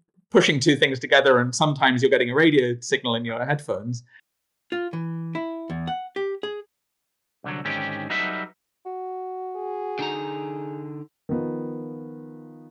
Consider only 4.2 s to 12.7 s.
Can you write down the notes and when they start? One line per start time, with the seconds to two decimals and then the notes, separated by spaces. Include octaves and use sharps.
4.72 F4
4.93 E3
5.35 E4
5.70 E2
5.87 F#5
6.16 G4
6.43 G#4
7.44 C2 D3 F#3
7.65 G#2 D3 D#3 C#4 G4
8.10 F#3 G3 D#4 A4 B4 E5
8.86 F#4
9.56 G#4
9.99 D3 D#4 A#5
11.29 D#3 F3 B3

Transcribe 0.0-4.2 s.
pushing two things together, and sometimes you're getting a radio signal in your headphones,